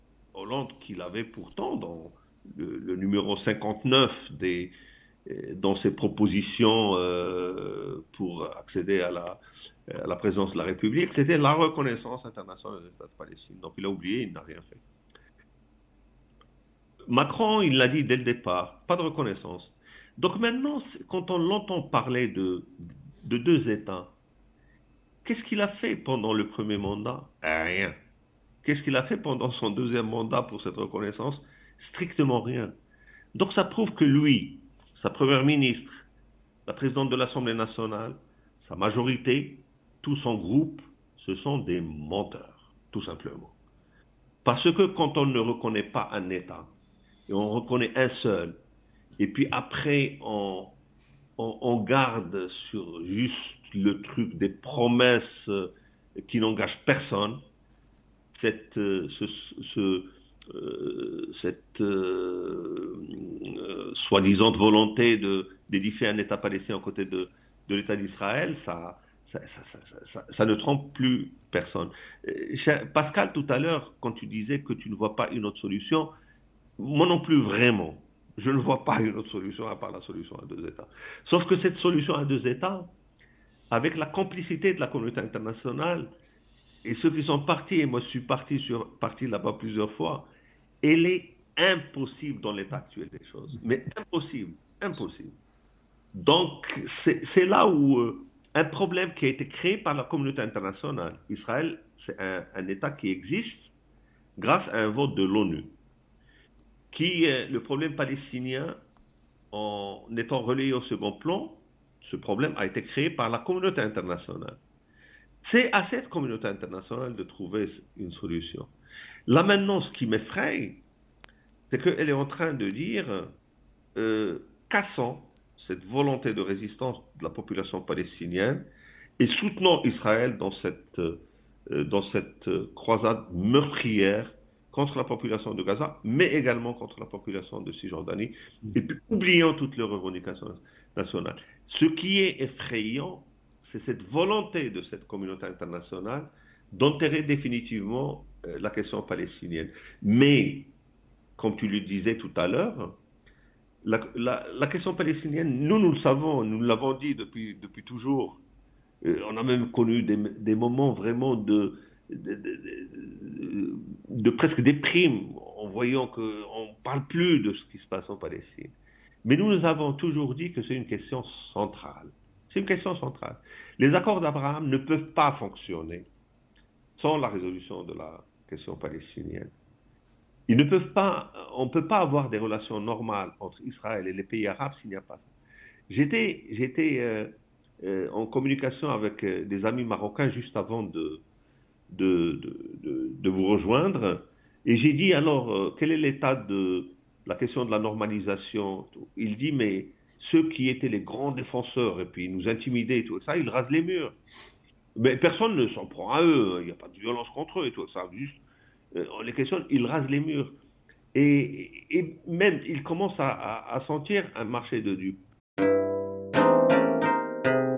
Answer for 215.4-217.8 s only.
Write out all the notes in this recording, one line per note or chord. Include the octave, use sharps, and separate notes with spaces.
G2 E4
E2 G#3 A3 C4 D4 D#4
A3 A#3 C#4 G4 A#4 D5
D#4 A#4 C5
C3 G#4 B5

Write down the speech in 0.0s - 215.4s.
Hollande qui l'avait pourtant dans le, numéro 59 des, dans ses propositions euh, pour accéder à la, à la présidence de la République, c'était la reconnaissance internationale de l'État de Palestine. Donc il a oublié, il n'a rien fait. Macron, il l'a dit dès le départ, pas de reconnaissance. Donc maintenant, quand on l'entend parler de deux États, qu'est-ce qu'il a fait pendant le premier mandat? Rien. Qu'est-ce qu'il a fait pendant son deuxième mandat pour cette reconnaissance? Strictement rien. Donc ça prouve que lui, sa première ministre, la présidente de l'Assemblée nationale, sa majorité, tout son groupe, ce sont des menteurs, tout simplement. Parce que quand on ne reconnaît pas un État, et on reconnaît un seul. Et puis après, on, on, garde sur juste le truc des promesses qui n'engagent personne, cette, euh, ce, ce, cette soi-disant volonté d'édifier un État palestinien aux côtés de, de l'État d'Israël, ça, ne trompe plus personne. Pascal, tout à l'heure, quand tu disais que tu ne vois pas une autre solution, moi non plus vraiment. Je ne vois pas une autre solution à part la solution à deux États. Sauf que cette solution à deux États, avec la complicité de la communauté internationale, et ceux qui sont partis, et moi je suis parti là-bas plusieurs fois, elle est impossible dans l'état actuel des choses. Mais impossible, impossible. Donc c'est là où euh, un problème qui a été créé par la communauté internationale, Israël, c'est un, un État qui existe grâce à un vote de l'ONU qui, le problème palestinien, en étant relayé au second plan, ce problème a été créé par la communauté internationale. C'est à cette communauté internationale de trouver une solution. Là maintenant, ce qui m'effraie, c'est qu'elle est en train de dire, euh, cassant cette volonté de résistance de la population palestinienne et soutenant Israël dans cette, euh, dans cette croisade meurtrière contre la population de Gaza, mais également contre la population de Cisjordanie, et puis oubliant toutes les revendications nationales. Ce qui est effrayant, c'est cette volonté de cette communauté internationale d'enterrer définitivement euh, la question palestinienne. Mais, comme tu le disais tout à l'heure, la, question palestinienne, nous, nous le savons, nous l'avons dit depuis, depuis toujours, on a même connu des, moments vraiment de, de, presque déprime en voyant qu'on ne parle plus de ce qui se passe en Palestine. Mais nous, nous avons toujours dit que c'est une question centrale. C'est une question centrale. Les accords d'Abraham ne peuvent pas fonctionner sans la résolution de la question palestinienne. Ils ne peuvent pas, on ne peut pas avoir des relations normales entre Israël et les pays arabes s'il n'y a pas ça. J'étais, euh, euh, en communication avec euh, des amis marocains juste avant de, de, de, de vous rejoindre et j'ai dit alors, quel est l'état de la question de la normalisation Il dit, mais ceux qui étaient les grands défenseurs et puis nous intimidaient et tout ça, ils rasent les murs. Mais personne ne s'en prend à eux, il n'y a pas de violence contre eux et tout ça, juste euh, les questions, ils rasent les murs. Et, même, ils commencent à, sentir un marché de dupes.